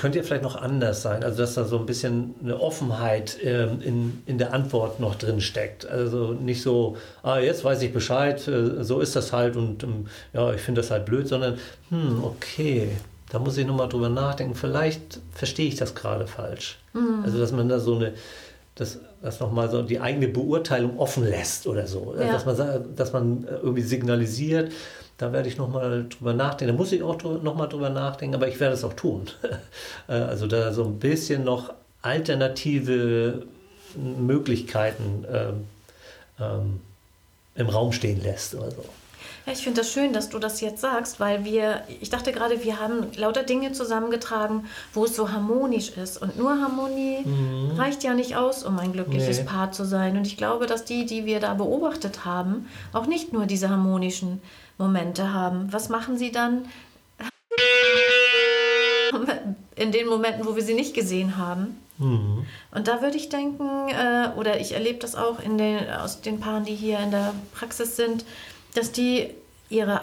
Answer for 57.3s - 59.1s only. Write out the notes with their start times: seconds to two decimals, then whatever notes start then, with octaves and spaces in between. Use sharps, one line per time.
57.51 A#4
57.58 B3 B4
57.83 A#3
57.96 A#3
58.07 B3
58.32 A#4